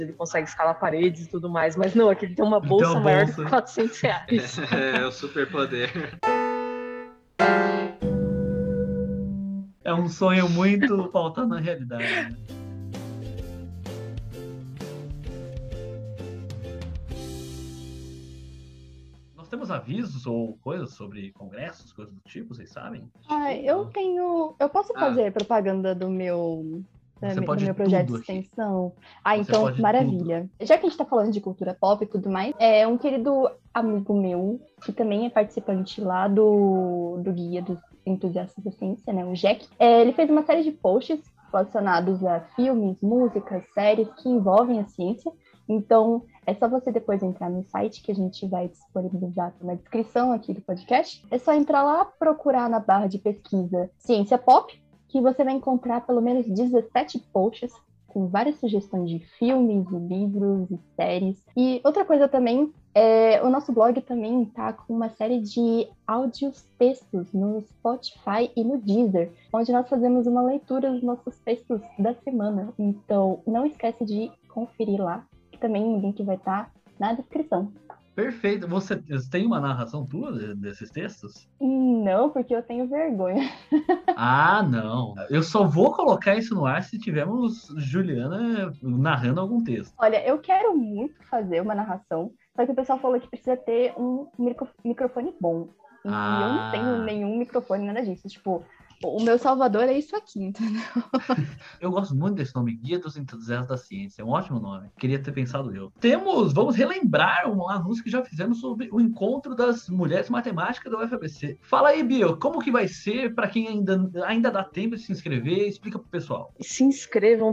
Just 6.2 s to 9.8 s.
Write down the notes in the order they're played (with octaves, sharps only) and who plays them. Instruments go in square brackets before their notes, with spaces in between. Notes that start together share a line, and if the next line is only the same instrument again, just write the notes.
[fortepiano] B3 A4
F3 G3 G#3 F#4 G4 F5
[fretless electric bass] E1 D2 [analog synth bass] G3 [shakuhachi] B4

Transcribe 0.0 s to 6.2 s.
ele consegue escalar paredes e tudo mais, mas não, é que ele tem uma bolsa uma maior bolsa. que 400 reais. É, o superpoder.